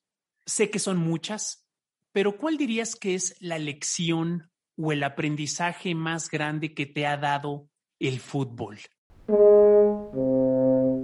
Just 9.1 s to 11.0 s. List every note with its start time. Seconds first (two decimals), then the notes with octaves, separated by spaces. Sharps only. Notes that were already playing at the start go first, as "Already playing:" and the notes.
9.29 G#3
10.15 C3